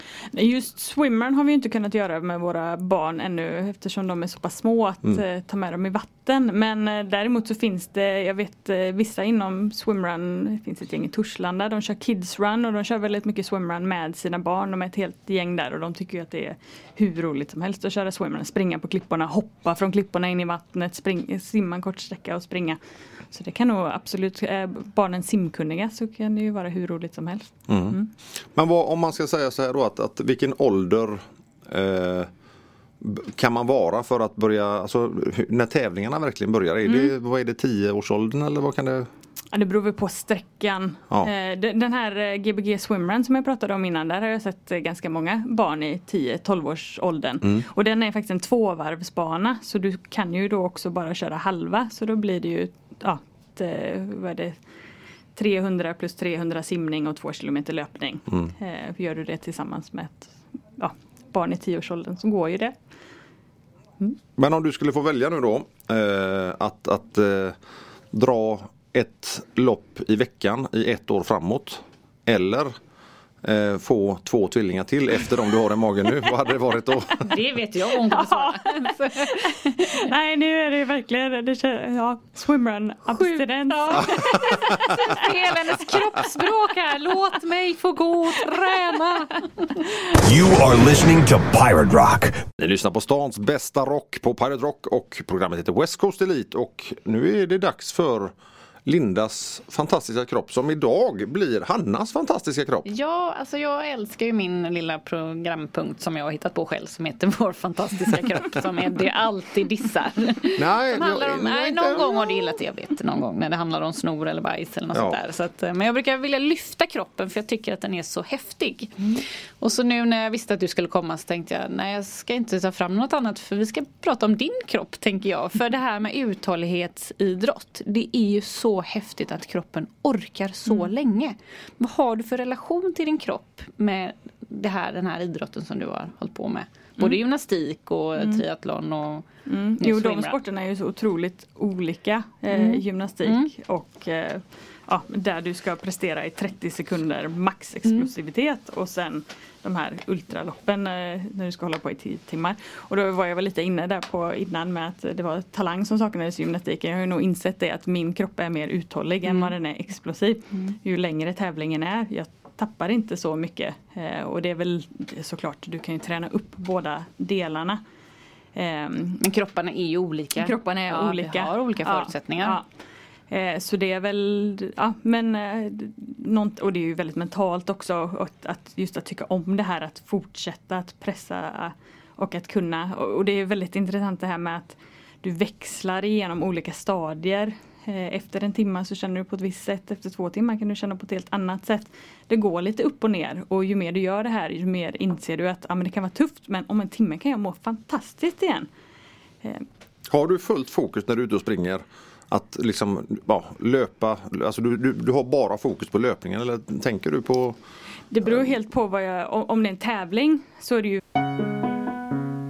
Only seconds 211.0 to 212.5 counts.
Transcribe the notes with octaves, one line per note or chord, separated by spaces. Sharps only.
C#3 F#5
G#3
B3
B3
C#3